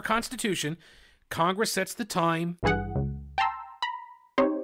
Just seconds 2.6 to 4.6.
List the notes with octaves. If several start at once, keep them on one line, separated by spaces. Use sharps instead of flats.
G#1 G2 E3 G#4 F#5
C#2
G5 A5 A#5 C6 E6
A#5 B5
C4 D#4 G4 C5 C#5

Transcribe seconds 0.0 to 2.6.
Constitution, Congress sets the time,